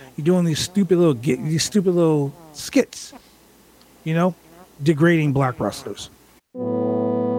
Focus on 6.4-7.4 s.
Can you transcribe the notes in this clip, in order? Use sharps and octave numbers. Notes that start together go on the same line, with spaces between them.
A2 F#3 B3